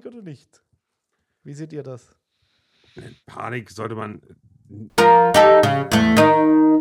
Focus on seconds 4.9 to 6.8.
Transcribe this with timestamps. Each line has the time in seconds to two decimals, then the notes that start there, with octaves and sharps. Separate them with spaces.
4.98 F3 A#4
5.34 D#4 G4 A4
5.63 C#3
5.91 E2 A3
6.17 D#3 D#4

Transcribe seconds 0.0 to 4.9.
oder nicht? Wie seht ihr das? Panik sollte man